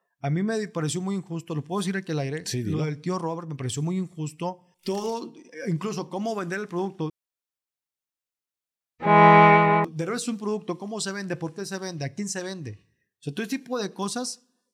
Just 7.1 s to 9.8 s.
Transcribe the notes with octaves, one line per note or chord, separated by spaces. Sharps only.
E3 G#3